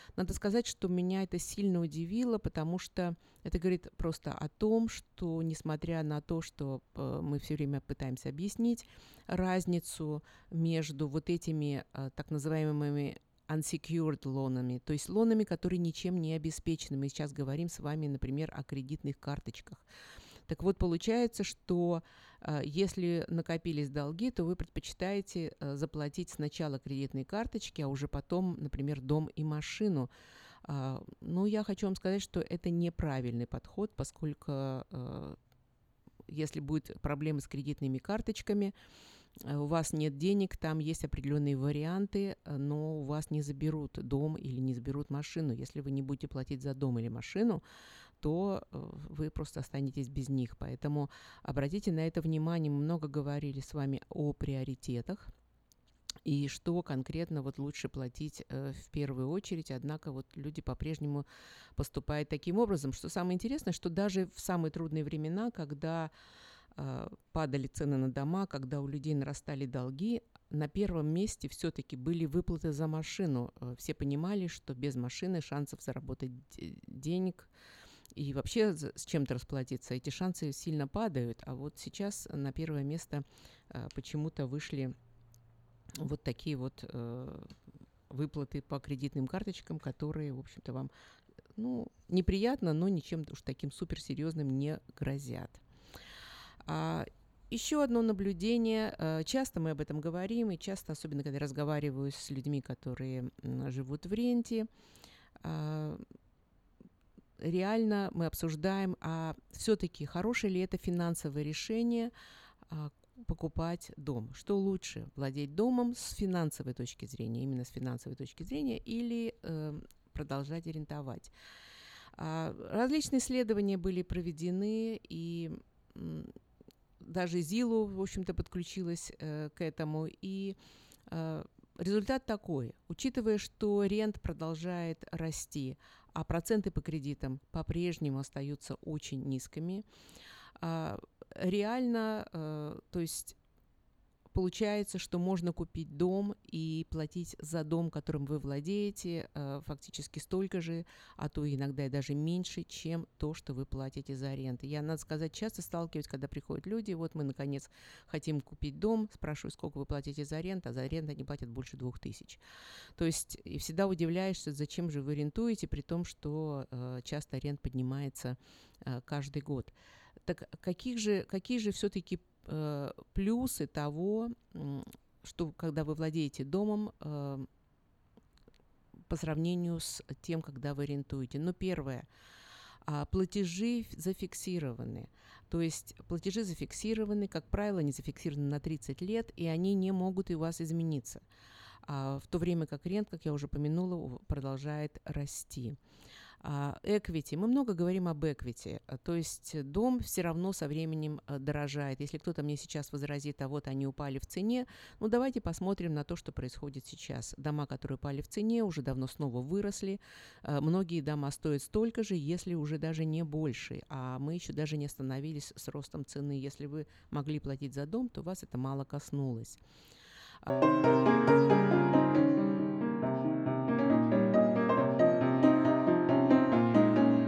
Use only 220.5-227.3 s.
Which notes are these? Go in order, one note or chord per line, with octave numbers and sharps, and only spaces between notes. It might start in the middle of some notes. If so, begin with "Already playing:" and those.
Already playing: C3 C#5
D#3 C5
C3 A#4
A#3 G#4
C#3 A#4
G3 G#4
C#3 F4
C4 D#4
D#3 C#4
G3
D#3
A#3
C3
D#3
C3
A#3
C#4
A#2 D#4
G3 C#5
A#2 D#5
A#3
C5
C3 C#5
F3 D#5
C3
C4 D#4
C3 D#4
F3 D#4
C3 C#4
C4 D#4
A#2 F4
G#3 D#4
A#2 C#4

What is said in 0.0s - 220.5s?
Надо сказать, что меня это сильно удивило, потому что это говорит просто о том, что несмотря на то, что э, мы все время пытаемся объяснить разницу между вот этими э, так называемыми unsecured лонами, то есть лонами, которые ничем не обеспечены. Мы сейчас говорим с вами, например, о кредитных карточках. Так вот, получается, что э, если накопились долги, то вы предпочитаете э, заплатить сначала кредитные карточки, а уже потом, например, дом и машину. А, ну, я хочу вам сказать, что это неправильный подход, поскольку э, если будет проблемы с кредитными карточками, у вас нет денег, там есть определенные варианты, э, но у вас не заберут дом или не заберут машину. Если вы не будете платить за дом или машину, то э, вы просто останетесь без них. Поэтому обратите на это внимание. Мы много говорили с вами о приоритетах и что конкретно вот лучше платить э, в первую очередь. Однако вот люди по-прежнему поступают таким образом. Что самое интересное, что даже в самые трудные времена, когда э, падали цены на дома, когда у людей нарастали долги, на первом месте все-таки были выплаты за машину. Э, Все понимали, что без машины шансов заработать де- денег и вообще с чем-то расплатиться, эти шансы сильно падают. А вот сейчас на первое место э, почему-то вышли вот такие вот э, выплаты по кредитным карточкам, которые, в общем-то, вам ну, неприятно, но ничем уж таким суперсерьезным не грозят. А, еще одно наблюдение. э, Часто мы об этом говорим, и часто, особенно когда разговариваю с людьми, которые живут в ренте, а, реально мы обсуждаем, а все-таки хорошее ли это финансовое решение а, покупать дом. Что лучше, владеть домом с финансовой точки зрения, именно с финансовой точки зрения, или э, продолжать арендовать. А, различные исследования были проведены, и даже ЗИЛу, в общем-то, подключилась э, к этому. И э, результат такой. Учитывая, что рент продолжает расти, а проценты по кредитам по-прежнему остаются очень низкими, а, реально, э, то есть Получается, что можно купить дом и платить за дом, которым вы владеете, э, фактически столько же, а то иногда и даже меньше, чем то, что вы платите за аренду. Я, надо сказать, часто сталкиваюсь, когда приходят люди, вот мы, наконец, хотим купить дом, спрашиваю, сколько вы платите за аренду, а за аренду они платят больше двух тысяч. То есть и всегда удивляешься, зачем же вы арендуете, при том, что э, часто аренд поднимается каждый год. Так каких же, какие же все-таки э, плюсы того, что когда вы владеете домом, э, по сравнению с тем, когда вы арендуете. Ну, первое, а, платежи зафиксированы. То есть платежи зафиксированы, как правило, они зафиксированы на 30 лет, и они не могут и у вас измениться. А, в то время как рент, как я уже помянула, продолжает расти. Эквити. Мы много говорим об эквити. То есть дом все равно со временем дорожает. Если кто-то мне сейчас возразит, а вот они упали в цене, ну давайте посмотрим на то, что происходит сейчас. Дома, которые упали в цене, уже давно снова выросли. Многие дома стоят столько же, если уже даже не больше. А мы еще даже не остановились с ростом цены. Если вы могли платить за дом, то вас это мало коснулось.